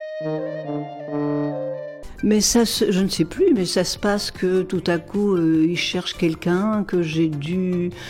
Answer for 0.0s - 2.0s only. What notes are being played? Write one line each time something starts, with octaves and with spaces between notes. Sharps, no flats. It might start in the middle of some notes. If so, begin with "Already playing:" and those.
Already playing: D#5
D#3
C5
D5
D#5
D3 F5
D5
D3 D#5
C5
D5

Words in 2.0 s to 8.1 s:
Mais ça, se- je ne sais plus, mais ça se passe que tout à coup, euh, il cherche quelqu'un, que j'ai dû